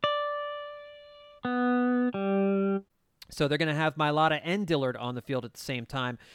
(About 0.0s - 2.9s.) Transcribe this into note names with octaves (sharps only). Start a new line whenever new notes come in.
D5
B3
G3